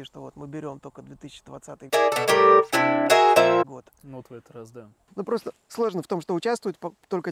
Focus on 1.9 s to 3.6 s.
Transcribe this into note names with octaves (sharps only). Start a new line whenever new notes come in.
E4 G#4 A#4 D5
B2 A4
A2 G3 G4 A#4
C3 D4 E4 G5
F#4 G#4 A#4 E5
A#2 F3 C4 E5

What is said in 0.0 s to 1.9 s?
что вот мы берем только 2020